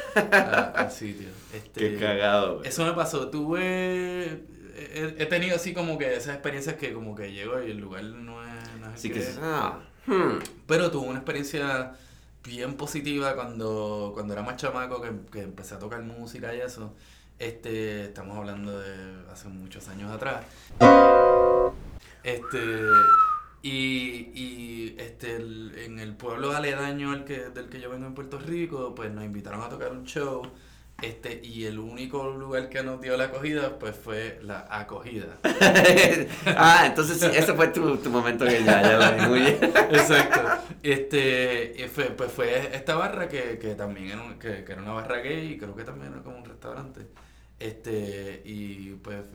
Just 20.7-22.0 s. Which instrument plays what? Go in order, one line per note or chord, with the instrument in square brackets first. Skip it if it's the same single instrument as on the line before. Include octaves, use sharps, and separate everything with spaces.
[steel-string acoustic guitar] C#4 F#4 B4 C5 D#5 F5